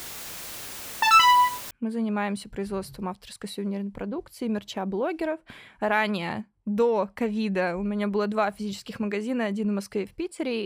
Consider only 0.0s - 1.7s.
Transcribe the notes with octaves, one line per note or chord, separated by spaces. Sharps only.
A5
E6
B5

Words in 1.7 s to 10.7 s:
Мы занимаемся производством авторской сувенирной продукции, мерча блогеров. Ранее, до ковида, у меня было два физических магазина, один в Москве и в Питере,